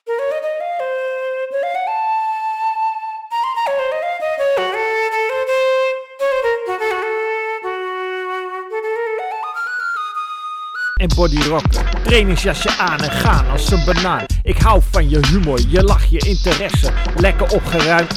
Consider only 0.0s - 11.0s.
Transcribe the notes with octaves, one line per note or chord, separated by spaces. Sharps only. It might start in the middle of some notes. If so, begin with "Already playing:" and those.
A#4
C#5
D#5
D#5
F5
C5
C#5
F5
F#5
A5
A#5
C6
A#5
C#5
C5
D#5
F5
D#5
C#5
F#4
A4
A4
C5
C5
C#5
C5
A#4
F#4
A4
F#4
A4
F#4
A4
A4
A#4
A4
F#5
A5
D#6
F6
F#6
F6
D#6
D#6
F#6